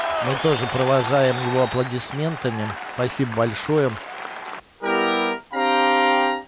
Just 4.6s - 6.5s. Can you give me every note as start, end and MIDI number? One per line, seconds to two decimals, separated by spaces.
4.83 5.33 55
4.83 5.33 59
4.83 5.33 64
4.83 5.33 67
4.83 5.33 70
5.53 6.38 60
5.53 6.38 62
5.53 6.38 67
5.53 6.38 77
5.53 6.38 79
5.53 6.38 82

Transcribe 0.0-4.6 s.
Мы тоже провожаем его аплодисментами. Спасибо большое.